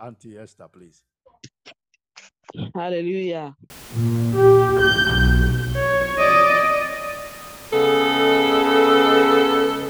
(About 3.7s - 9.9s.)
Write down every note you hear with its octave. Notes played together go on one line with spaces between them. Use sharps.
A#2
G4
G6
B1
C#5
D5 D#5
C#3 G#3 B3 A4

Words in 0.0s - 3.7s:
Auntie Esther, please. Hallelujah.